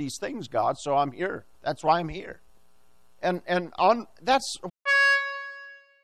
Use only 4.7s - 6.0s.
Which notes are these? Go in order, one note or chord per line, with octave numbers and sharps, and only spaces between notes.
C#5